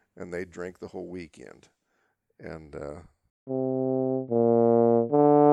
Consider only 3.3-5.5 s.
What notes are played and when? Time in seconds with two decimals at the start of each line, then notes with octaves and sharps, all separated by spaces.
3.49 C3
4.30 A#2
5.11 D3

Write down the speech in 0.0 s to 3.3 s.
and they'd drink the whole weekend, and uh,